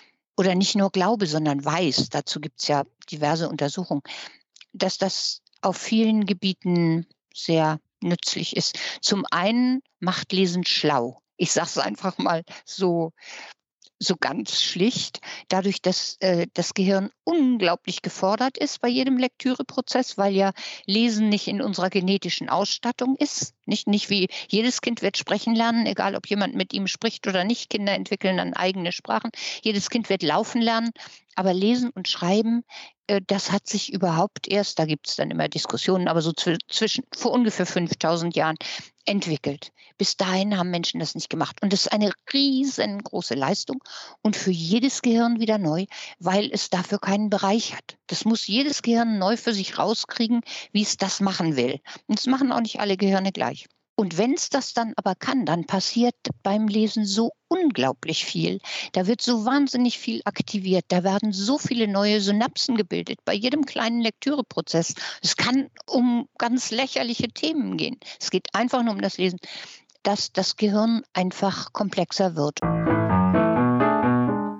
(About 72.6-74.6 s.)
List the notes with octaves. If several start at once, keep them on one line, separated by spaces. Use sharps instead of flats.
A1
A2 E3
F#2
E3 A3
B2
A3 D4 G#4
B2
G#3 D4